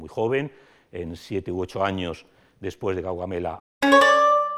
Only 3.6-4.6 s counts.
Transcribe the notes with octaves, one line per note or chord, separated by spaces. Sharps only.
C#4
C#5
D5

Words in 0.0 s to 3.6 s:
muy joven, en siete u ocho años después de Gaugamela